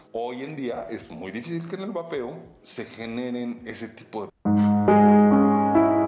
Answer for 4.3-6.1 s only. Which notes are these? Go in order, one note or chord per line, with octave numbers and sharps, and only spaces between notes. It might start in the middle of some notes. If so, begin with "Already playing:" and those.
G#2
G#3
C#4
E4